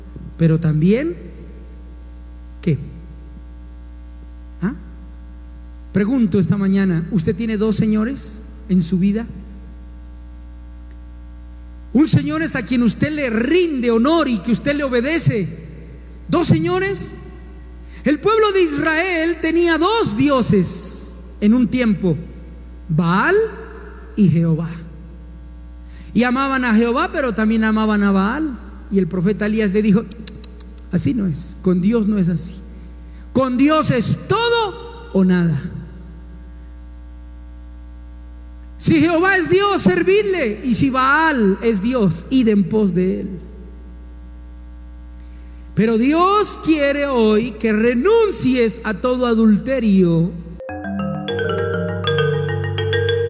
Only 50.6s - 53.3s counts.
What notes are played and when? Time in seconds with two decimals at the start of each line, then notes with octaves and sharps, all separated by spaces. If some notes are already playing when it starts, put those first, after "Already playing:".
Already playing: C5
50.69 F2
50.84 G3
50.99 D#3
51.14 F2
51.28 G2 A#4
51.39 A4
51.44 F3 G4
51.58 G2 A#4
51.73 F3
51.89 G2
52.04 D3 A#4
52.18 D3 A4
52.34 G2
52.49 G2
52.64 G2
52.78 G2 A4
52.93 G2 A#4
53.09 A#4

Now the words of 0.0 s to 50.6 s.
pero también, ¿qué? ¿Ah? Pregunto esta mañana, ¿usted tiene dos señores en su vida? Un señor es a quien usted le rinde honor y que usted le obedece. ¿Dos señores? El pueblo de Israel tenía dos dioses en un tiempo, Baal y Jehová. Y amaban a Jehová, pero también amaban a Baal. Y el profeta Elías le dijo, así no es, con Dios no es así. Con Dios es todo o nada. Si Jehová es Dios, servirle. Y si Baal es Dios, id en pos de él. Pero Dios quiere hoy que renuncies a todo adulterio